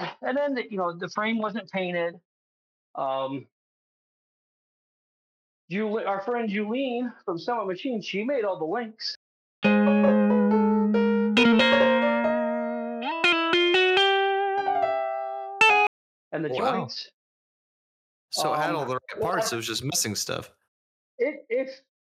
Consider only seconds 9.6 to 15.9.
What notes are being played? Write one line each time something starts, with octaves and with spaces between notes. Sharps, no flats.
G#3 C5
C#5
C#5
C5
B4
A4
A#4
B3 A#4
A#3
A3
A#3 C5
C#5
C5
D5
D#5
E4
F4
E4
F4
F#4
G4
G5
F#5
F5
E5
A4
G#4 F#5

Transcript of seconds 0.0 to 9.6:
and then the, you know the frame wasn't painted. Um, Julie, our friend Julene from Summit Machine, she made all the links